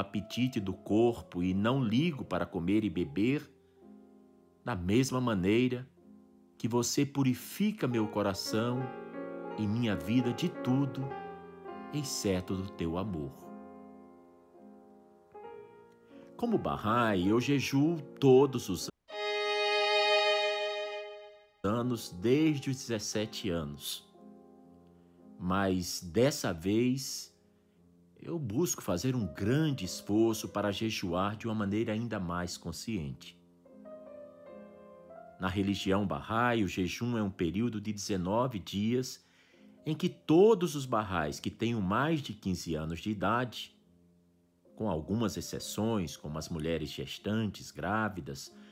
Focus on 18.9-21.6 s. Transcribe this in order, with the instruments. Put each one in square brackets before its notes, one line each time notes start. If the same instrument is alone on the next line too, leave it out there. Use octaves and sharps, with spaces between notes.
[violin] G#4 D#5